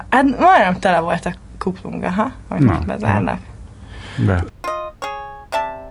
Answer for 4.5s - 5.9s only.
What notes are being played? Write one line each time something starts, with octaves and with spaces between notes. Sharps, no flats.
F4 D#5
G#4 C#5
C3 D5 E5 A5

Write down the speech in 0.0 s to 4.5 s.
Hát majdnem tele voltak kuplung, aha, hogy Na, bezárnak. Be.